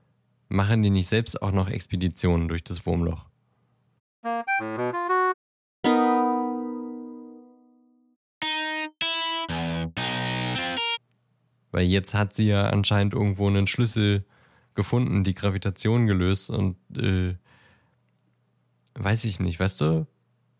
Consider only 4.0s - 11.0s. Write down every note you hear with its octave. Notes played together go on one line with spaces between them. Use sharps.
A#3
G5
A2
B2
F4
F#4
B3 D#4 A#4
D#4
E4
E2
B1 D#4
C4 F4
A#4